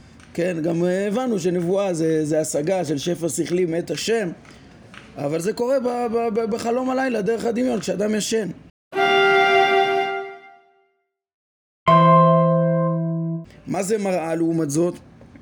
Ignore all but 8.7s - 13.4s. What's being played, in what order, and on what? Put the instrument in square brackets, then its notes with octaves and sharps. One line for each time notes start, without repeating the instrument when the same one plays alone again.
[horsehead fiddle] G4 F5
[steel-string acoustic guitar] E3 E5 [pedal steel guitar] C5 C6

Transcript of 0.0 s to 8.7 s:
כן, גם אה, הבנו שנבואה זה, זה השגה של שפע שכלי מאת השם, אבל זה קורה ב, ב, ב, בחלום הלילה, דרך הדמיון, כשאדם ישן.